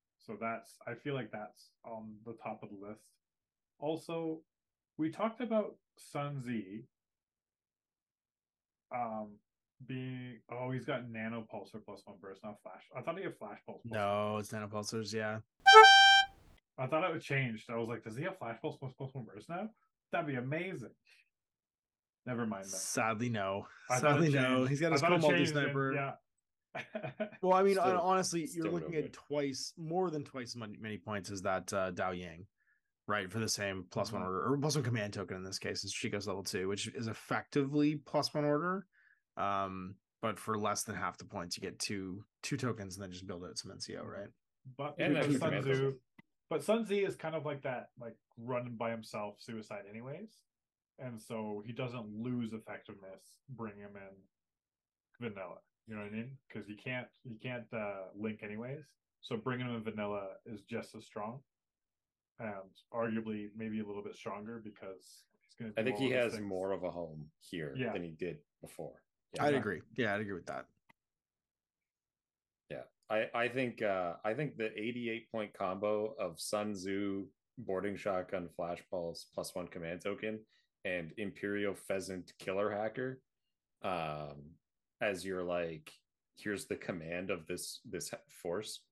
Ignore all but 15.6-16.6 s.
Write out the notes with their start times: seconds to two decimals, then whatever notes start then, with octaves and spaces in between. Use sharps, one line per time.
15.67 G5
15.75 A4
15.82 G5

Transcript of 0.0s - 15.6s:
So that's I feel like that's on the top of the list. Also, we talked about Sun Tzu. Um, being oh he's got nano pulsar plus one burst not flash i thought he had flash pulse No, it's nano pulsars Yeah,